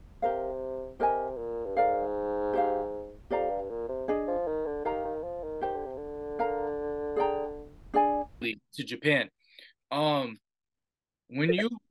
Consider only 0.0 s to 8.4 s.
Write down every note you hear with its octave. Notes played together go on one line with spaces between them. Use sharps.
C3 G4 A#4 F5
C3 G4 A#4 D#5 G#5
A#2
G2
G#2 A#4 D5 F5
G4 C5 F5
F2 G4 D5 F5 A#5
G2
A#2
C3
D4 G#4 D#5
F3
D#3
D3
D#3 G4 A#4 F5 A#5
D#3
F3
D#3
D#3 G4 C5 G5
D3
C3
D3
A#4 F5 A#5
G#4 D5 G5 A#5
D4 G#4 D5 G#5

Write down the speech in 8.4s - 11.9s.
League to Japan. Um, when you,